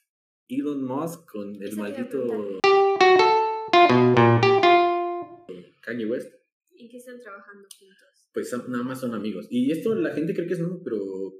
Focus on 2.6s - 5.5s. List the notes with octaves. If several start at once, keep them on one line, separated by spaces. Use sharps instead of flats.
G4
F#4
A4
F4
B2
A#2
G4
F4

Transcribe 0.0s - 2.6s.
Elon Musk con el maldito.